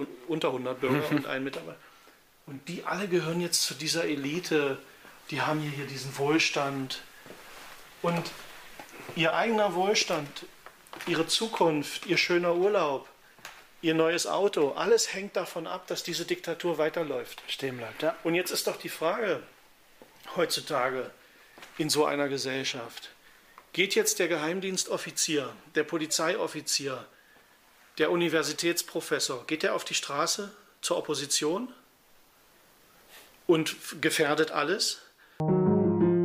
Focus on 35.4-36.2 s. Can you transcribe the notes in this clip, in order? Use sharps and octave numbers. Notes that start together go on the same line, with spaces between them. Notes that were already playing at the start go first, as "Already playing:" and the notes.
Already playing: D#3
F#3
G#2
F3
F3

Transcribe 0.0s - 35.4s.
un unter 100 Bürger und ein Mitarbeiter. Und die alle gehören jetzt zu dieser Elite. Die haben hier, hier diesen Wohlstand. Und ihr eigener Wohlstand, ihre Zukunft, ihr schöner Urlaub, ihr neues Auto, alles hängt davon ab, dass diese Diktatur weiterläuft. Stehen bleibt, ja. Und jetzt ist doch die Frage heutzutage in so einer Gesellschaft, geht jetzt der Geheimdienstoffizier, der Polizeioffizier, der Universitätsprofessor, geht er auf die Straße zur Opposition und gefährdet alles,